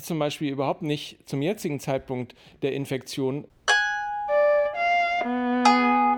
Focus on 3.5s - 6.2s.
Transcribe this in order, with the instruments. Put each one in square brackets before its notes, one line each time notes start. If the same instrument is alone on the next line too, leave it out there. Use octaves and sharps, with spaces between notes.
[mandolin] G#5 F#6
[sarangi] D5
F5
B3
[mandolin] G#4